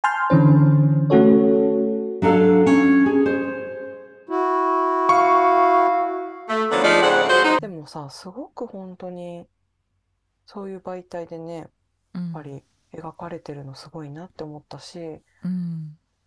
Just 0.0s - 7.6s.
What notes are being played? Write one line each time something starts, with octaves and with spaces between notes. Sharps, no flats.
G#5 A5 C6 F6 G6
D3 E3 C#4 C5
A3 C#4 F#4 A4 C#5
F#3 D4 A4 F5
C#4
G#4
C5
E4 F#4
F5 C#6
A3
D3 D#3 F3 F#3 B3 D4
F3 G#3 A3 D#4 D5
G#2 C#3 C4 F#5
F#3 F#4 G#4 C5
D#4